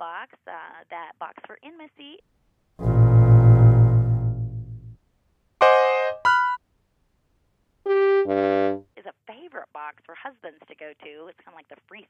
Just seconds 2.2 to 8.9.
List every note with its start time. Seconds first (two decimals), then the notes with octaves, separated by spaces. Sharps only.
2.80 A1 A#2
5.61 C5 D#5 F#5 G#5 C6 D6
6.25 B5 F6 F#6
7.86 G4
8.26 G2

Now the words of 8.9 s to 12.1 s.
is a favorite box for husbands to go to. It's kind of like the free